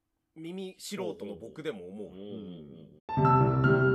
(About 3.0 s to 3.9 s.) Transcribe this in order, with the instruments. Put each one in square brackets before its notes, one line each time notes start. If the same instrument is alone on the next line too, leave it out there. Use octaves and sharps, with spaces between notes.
[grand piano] A5
C3 G3
E6
C2
C3 G3 F6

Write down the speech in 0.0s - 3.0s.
耳素人の僕でも思う。